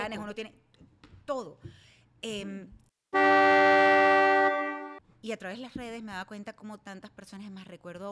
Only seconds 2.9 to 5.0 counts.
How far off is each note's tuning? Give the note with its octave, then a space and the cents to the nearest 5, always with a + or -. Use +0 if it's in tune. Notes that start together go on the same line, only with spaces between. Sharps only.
D4 +0 G4 -20